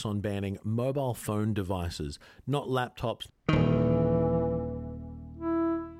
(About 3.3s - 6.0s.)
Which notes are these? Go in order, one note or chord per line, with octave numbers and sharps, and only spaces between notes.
D#1 D#3 E3
E4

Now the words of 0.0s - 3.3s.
on banning mobile phone devices, not laptops,